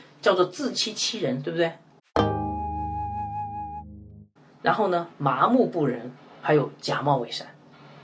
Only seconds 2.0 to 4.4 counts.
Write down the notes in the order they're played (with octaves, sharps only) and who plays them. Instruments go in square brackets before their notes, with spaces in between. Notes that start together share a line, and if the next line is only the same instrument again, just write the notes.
[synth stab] D#2 G#2 [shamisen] D#3 G4 [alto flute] G#5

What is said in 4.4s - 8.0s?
然后呢，麻木不仁，还有假冒伪善。